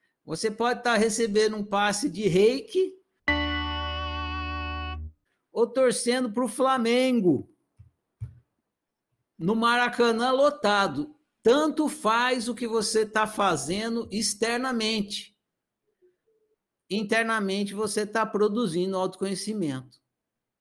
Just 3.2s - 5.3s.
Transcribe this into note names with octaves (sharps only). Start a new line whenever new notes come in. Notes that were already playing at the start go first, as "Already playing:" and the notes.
D#2 D4 F#4 B6